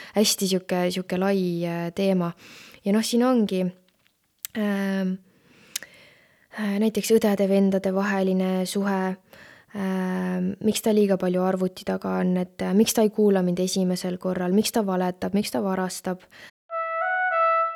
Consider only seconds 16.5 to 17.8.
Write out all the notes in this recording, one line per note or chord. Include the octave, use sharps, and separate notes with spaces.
E5
F#5
E5